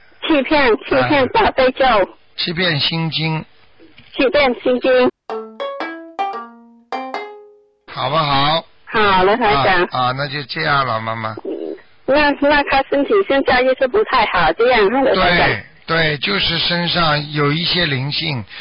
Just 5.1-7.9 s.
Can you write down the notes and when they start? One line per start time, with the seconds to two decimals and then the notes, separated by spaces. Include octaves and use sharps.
5.30 A3
5.60 C#5
5.80 E4
6.19 G4
6.33 A#3
6.92 C4
7.14 G#4